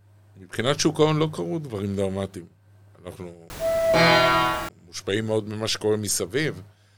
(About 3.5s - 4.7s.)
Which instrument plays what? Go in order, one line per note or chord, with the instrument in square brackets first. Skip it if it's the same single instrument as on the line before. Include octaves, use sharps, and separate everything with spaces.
[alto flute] E5
[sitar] B2 E3